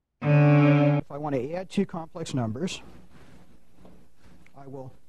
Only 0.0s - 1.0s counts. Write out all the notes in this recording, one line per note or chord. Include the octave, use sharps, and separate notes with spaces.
D3 C#4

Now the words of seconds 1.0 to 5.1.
If I want to add two complex numbers, I will